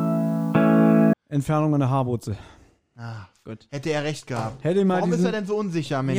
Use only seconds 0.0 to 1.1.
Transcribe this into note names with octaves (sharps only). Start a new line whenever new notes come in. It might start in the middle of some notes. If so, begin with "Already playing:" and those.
Already playing: E3 A3 C#4 E5
E3 A3 C#4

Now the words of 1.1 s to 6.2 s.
Entfernung an der Haarwurzel. Ah, Gut. hätte er recht gehabt. Hätte mal Warum ist er denn so unsicher, Mensch?